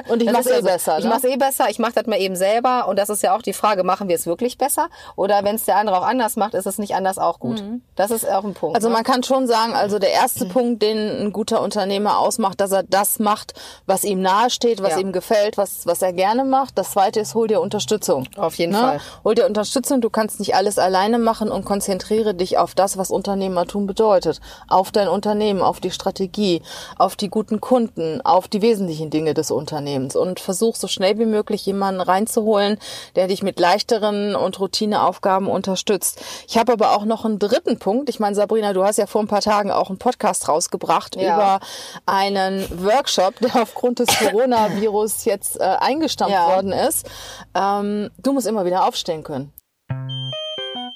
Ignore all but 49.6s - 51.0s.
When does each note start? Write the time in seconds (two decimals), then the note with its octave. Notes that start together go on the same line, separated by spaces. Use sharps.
49.90 C3
50.09 G7
50.33 D#5
50.58 G4 C5
50.75 B3 F#5